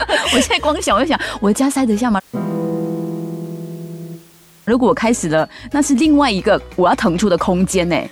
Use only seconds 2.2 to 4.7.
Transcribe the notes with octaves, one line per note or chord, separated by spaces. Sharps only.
E3 F3 G3 G#3 B3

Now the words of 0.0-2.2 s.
我现在光想，我就想，我家塞得下吗？